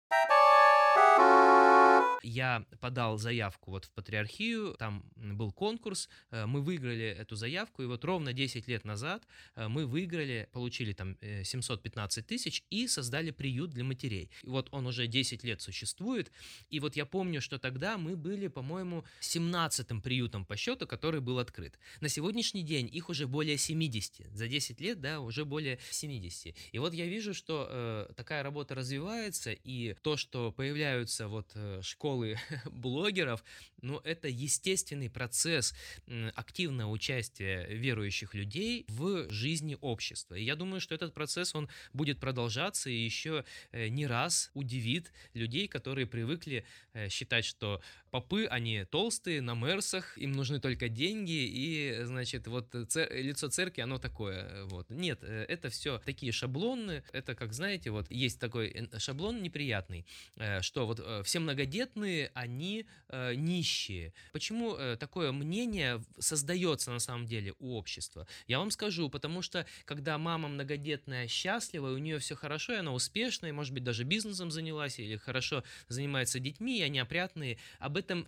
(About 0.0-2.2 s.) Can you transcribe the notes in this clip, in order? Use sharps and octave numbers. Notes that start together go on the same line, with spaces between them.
E5 G5 A#5
C#5 D5 G#5 A5
G4 G#4 E5 F#5
C#4 F4 F#4 A4
B4